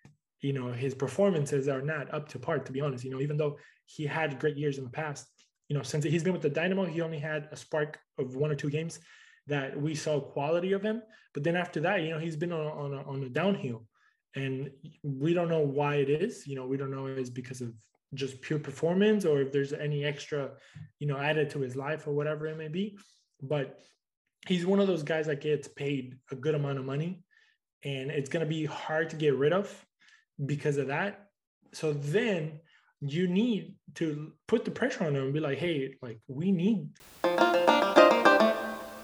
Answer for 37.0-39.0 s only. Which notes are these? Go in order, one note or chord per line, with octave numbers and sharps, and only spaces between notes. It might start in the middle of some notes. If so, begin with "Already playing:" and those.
F3
A#3 F4
F3
A#3 D4
G3
D4 F4 C5 D#5
A#3
D4 G4 C5
A3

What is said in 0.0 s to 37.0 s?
you know his performances are not up to par to be honest. You know even though he had great years in the past you know since he's been with the dynamo he only had a spark of one or two games that we saw quality of him. But then after that you know he's been on on a, on a downhill. And we don't know why it is. You know we don't know it's because of just pure performance or if there's any extra you know added to his life or whatever it may be. But he's one of those guys that gets paid a good amount of money. And it's going to be hard to get rid of because of that. So then you need to put the pressure on them and be like, hey, like we need,